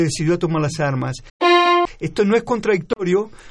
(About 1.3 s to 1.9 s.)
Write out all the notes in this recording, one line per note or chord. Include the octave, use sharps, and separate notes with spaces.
F4